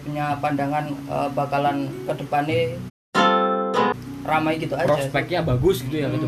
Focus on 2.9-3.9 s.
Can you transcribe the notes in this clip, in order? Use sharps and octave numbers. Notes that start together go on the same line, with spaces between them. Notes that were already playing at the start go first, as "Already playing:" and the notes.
G3 C4 F4 A4
B2 G#3 B3